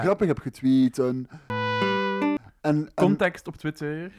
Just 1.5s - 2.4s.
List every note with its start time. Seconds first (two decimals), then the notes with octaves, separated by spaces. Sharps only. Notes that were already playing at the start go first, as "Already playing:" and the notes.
Already playing: A2 B4
1.82 G3
2.22 D4